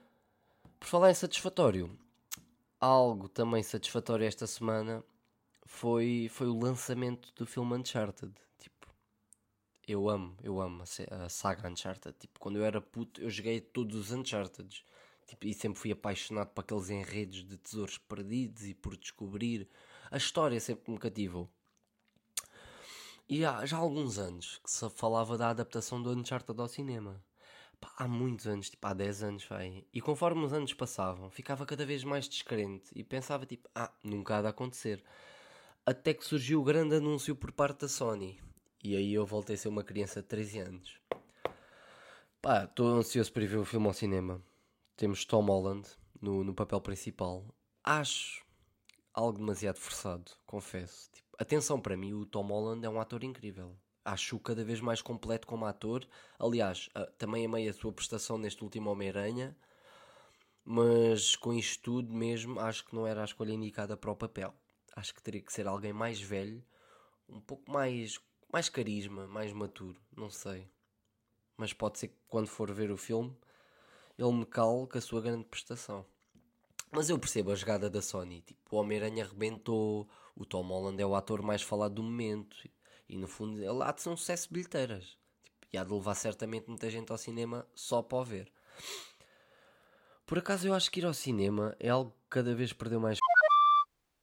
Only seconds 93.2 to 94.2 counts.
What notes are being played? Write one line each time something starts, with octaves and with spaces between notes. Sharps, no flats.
C6
F5
F#6
D#5
D6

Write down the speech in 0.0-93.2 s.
Por falar em satisfatório, algo também satisfatório esta semana foi, foi o lançamento do filme Uncharted. Tipo, eu amo, eu amo a saga Uncharted. Tipo, quando eu era puto, eu joguei todos os Uncharted. Tipo, e sempre fui apaixonado por aqueles enredos de tesouros perdidos e por descobrir. A história sempre me cativou. E há já há alguns anos que se falava da adaptação do Uncharted ao cinema. Há muitos anos, tipo há 10 anos, vai. E conforme os anos passavam, ficava cada vez mais descrente e pensava tipo, ah, nunca há de acontecer. Até que surgiu o grande anúncio por parte da Sony. E aí eu voltei a ser uma criança de 13 anos. Pá, estou ansioso para ver o filme ao cinema. Temos Tom Holland no, no papel principal. Acho algo demasiado forçado, confesso. Tipo, atenção para mim, o Tom Holland é um ator incrível. Acho-o cada vez mais completo como ator. Aliás, também amei a sua prestação neste último Homem-Aranha. Mas com isto tudo mesmo, acho que não era a escolha indicada para o papel. Acho que teria que ser alguém mais velho, um pouco mais, mais carisma, mais maturo. Não sei. Mas pode ser que quando for ver o filme ele me cale com a sua grande prestação. Mas eu percebo a jogada da Sony. Tipo, o Homem-Aranha arrebentou, o Tom Holland é o ator mais falado do momento. E no fundo ele há de ser um sucesso de bilheteiras. Tipo, e há de levar certamente muita gente ao cinema só para o ver. Por acaso eu acho que ir ao cinema é algo que cada vez perdeu mais